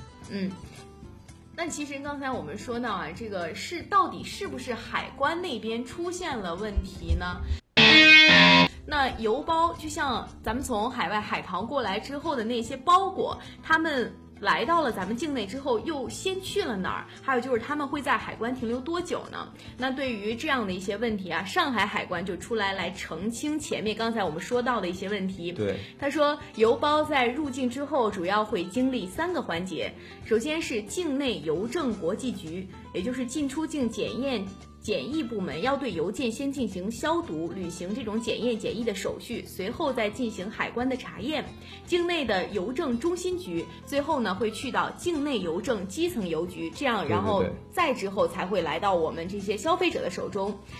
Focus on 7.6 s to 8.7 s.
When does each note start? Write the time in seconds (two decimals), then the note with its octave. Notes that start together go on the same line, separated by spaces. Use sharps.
7.78 D3 A3
7.90 D#4
8.28 F2